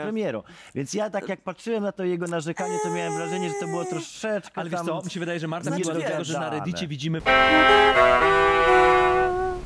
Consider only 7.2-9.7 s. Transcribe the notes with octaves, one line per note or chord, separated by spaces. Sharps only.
G3 A3 C4
D#4
G#4
B2 E5
E3 G4
F#4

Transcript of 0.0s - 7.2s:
premierą. Więc ja tak jak patrzyłem na to jego narzekanie, to miałem wrażenie, że to było troszeczkę Ale wiesz tam... co, mi się wydaje, że Marta Znaczy, nie do tego, że na. Reddicie widzimy